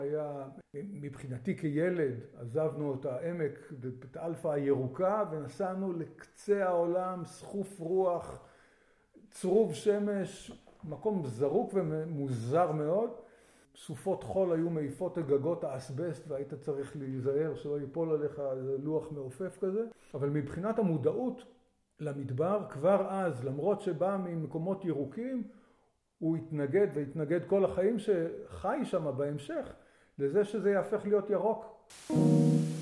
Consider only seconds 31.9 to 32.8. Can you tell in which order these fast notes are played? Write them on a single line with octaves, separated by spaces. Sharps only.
D#4 B3 D#3 F#3 A#3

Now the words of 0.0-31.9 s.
היה, מבחינתי כילד, עזבנו את העמק, את האלפא הירוקה, ונסענו לקצה העולם, סחוף רוח, צרוב שמש, מקום זרוק ומוזר מאוד. סופות חול היו מעיפות את גגות האסבסט והיית צריך להיזהר שלא ייפול עליך איזה לוח מעופף כזה. אבל מבחינת המודעות למדבר, כבר אז, למרות שבא ממקומות ירוקים, הוא התנגד והתנגד כל החיים שחי שם בהמשך לזה שזה יהפך להיות ירוק.